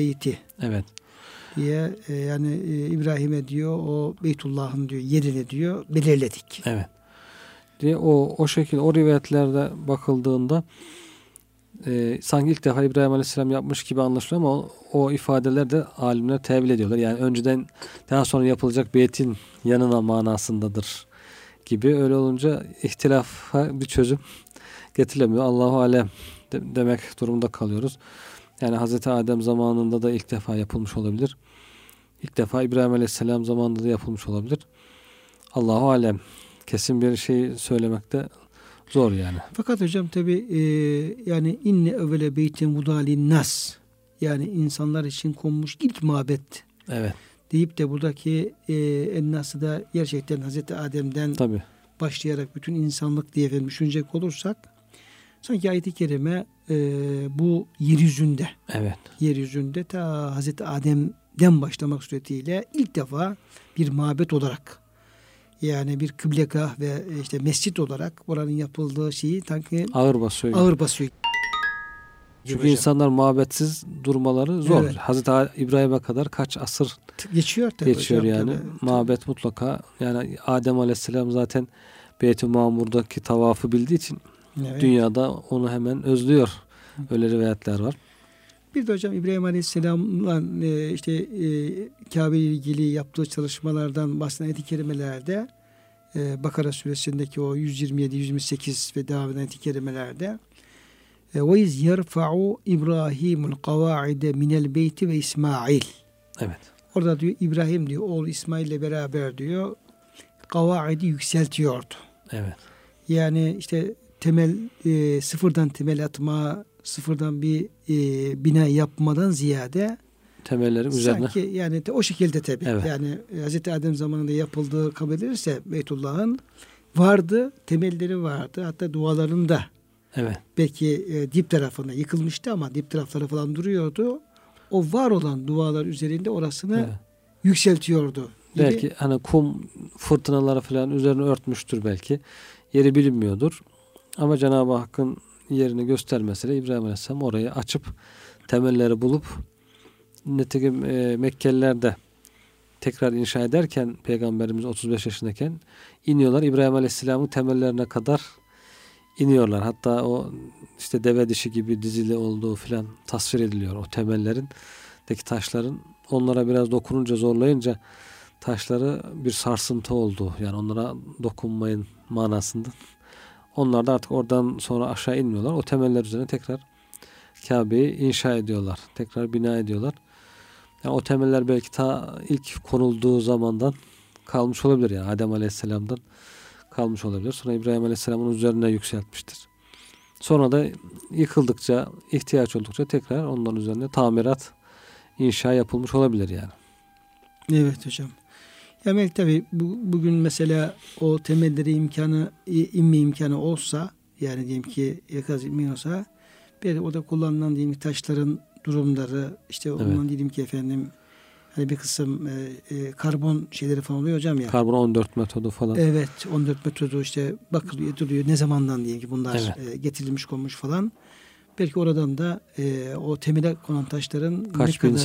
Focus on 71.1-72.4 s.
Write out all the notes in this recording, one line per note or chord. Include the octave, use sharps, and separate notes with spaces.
A#5
B6
A#6
D#6
G#6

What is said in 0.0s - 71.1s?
beyti Evet. diye e, yani e, İbrahim'e diyor o Beytullah'ın diyor yerini diyor belirledik. Evet. Diye o o şekilde o rivayetlerde bakıldığında e, sanki ilk defa İbrahim Aleyhisselam yapmış gibi anlaşılıyor ama o, o ifadeler de alimler tevil ediyorlar. Yani önceden daha sonra yapılacak beytin yanına manasındadır gibi. Öyle olunca ihtilafa bir çözüm getirilemiyor. Allahu alem de, demek durumunda kalıyoruz. Yani Hazreti Adem zamanında da ilk defa yapılmış olabilir. İlk defa İbrahim Aleyhisselam zamanında da yapılmış olabilir. Allahu alem. Kesin bir şey söylemekte zor yani. Fakat hocam tabi e, yani inne evvele beytin vudalin nas yani insanlar için konmuş ilk mabet Evet. deyip de buradaki e, ennası da gerçekten Hazreti Adem'den Tabi. başlayarak bütün insanlık diye efendim düşünecek olursak sanki ayet-i kerime e, bu yeryüzünde Evet. yeryüzünde ta Hazreti Adem'den başlamak suretiyle ilk defa bir mabet olarak yani bir kıblekah ve işte mescit olarak oranın yapıldığı şeyi sanki Ağır basıyor. ağır basıyor